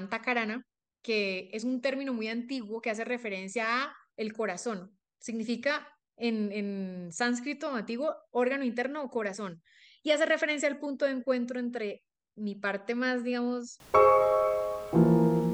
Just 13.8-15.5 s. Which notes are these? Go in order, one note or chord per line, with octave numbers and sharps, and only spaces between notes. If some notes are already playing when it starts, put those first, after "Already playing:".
G#4 C5 D#5 C#6 E6
E3 F3 A#3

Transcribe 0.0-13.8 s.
antakarana, que es un término muy antiguo que hace referencia a el corazón. Significa en, en sánscrito antiguo órgano interno o corazón. Y hace referencia al punto de encuentro entre mi parte más, digamos,